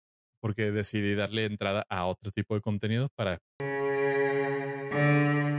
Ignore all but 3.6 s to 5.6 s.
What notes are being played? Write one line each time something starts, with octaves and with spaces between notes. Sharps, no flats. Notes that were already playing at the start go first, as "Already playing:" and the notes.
Already playing: C#3
D3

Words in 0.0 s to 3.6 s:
porque decidí darle entrada a otro tipo de contenido para